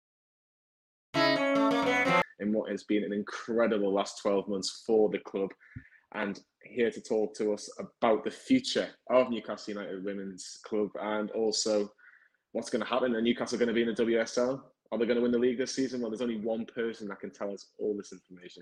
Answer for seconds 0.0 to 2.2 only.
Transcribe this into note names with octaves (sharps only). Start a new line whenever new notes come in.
C#3 D#4 E4
C#4
A3
A#3
G2 B3
F3 F#3 C4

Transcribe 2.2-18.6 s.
in what has been an incredible last 12 months for the club and here to talk to us about the future of Newcastle United Women's Club and also what's going to happen. Are Newcastle going to be in the WSL? Are they going to win the league this season? Well, there's only one person that can tell us all this information.